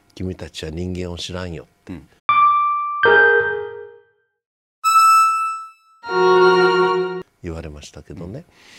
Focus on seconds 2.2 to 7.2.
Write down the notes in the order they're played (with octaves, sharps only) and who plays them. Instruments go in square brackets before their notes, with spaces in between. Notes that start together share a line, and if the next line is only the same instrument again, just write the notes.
[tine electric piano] D6
G#4 A#4 G6
[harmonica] E6
[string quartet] F3 F#4 A#4 A#5 F6